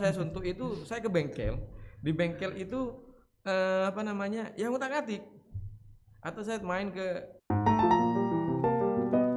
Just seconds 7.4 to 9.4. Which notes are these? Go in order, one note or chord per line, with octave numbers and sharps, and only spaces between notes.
G#2
A3 A#5
F3 A5
A#5
A#2
G3
E3
C3
A#3 A5
G3
B2
B3 D#5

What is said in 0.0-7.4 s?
saya suntuk itu saya ke bengkel. Di bengkel itu eh, apa namanya? Ya ngutak atik. Atau saya main ke